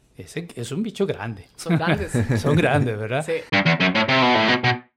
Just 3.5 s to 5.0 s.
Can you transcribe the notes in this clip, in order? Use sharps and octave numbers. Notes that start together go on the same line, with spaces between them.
G2
E2
F#2
A2
C3
B2
A2
B2
B2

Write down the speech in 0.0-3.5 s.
ese es un bicho grande. Son grandes. Son grandes, ¿verdad? Sí.